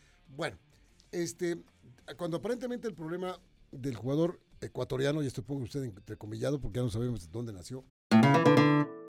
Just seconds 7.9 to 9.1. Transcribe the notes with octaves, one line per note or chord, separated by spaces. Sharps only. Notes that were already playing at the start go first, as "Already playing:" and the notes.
A2
C#3
E3
D3
D3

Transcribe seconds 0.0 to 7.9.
Bueno, este, cuando aparentemente el problema del jugador ecuatoriano, y esto pongo usted entrecomillado porque ya no sabemos de dónde nació,